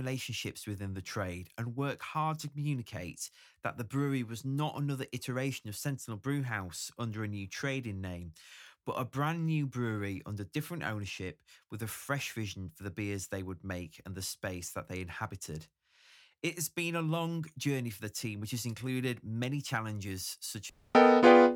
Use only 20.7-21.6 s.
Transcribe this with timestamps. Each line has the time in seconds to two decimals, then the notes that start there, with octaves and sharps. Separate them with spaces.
20.95 B3 A4 A#4 D#5 G5
21.23 B3 F4 G#4 B4 D5 G5